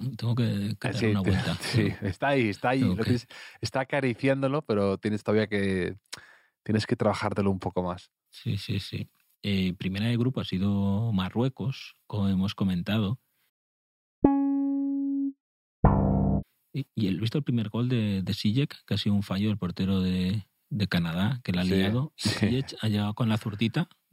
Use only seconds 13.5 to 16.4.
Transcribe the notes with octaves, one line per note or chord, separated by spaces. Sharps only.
C#4
G1 C2 G2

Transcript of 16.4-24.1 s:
Y, y he visto el primer gol de, de Sijek, que ha sido un fallo del portero de, de Canadá, que la ha Sí, liado. Y sí. Ha llegado con la zurdita.